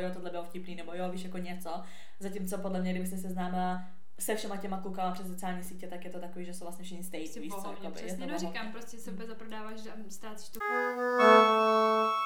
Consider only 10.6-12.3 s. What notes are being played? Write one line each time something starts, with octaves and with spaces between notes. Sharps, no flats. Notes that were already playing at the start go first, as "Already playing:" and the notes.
Already playing: G#4
B3
B3
A3 C#6 E6
A3